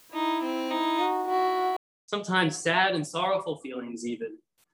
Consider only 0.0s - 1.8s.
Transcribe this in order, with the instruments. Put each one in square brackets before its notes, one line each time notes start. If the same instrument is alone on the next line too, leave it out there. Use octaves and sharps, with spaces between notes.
[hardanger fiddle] D#4 [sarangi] E4
[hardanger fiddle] C4
[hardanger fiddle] D#4 [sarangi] E4
[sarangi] F#4
[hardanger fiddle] E4 [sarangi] F#4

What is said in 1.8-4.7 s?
sometimes sad and sorrowful feelings, even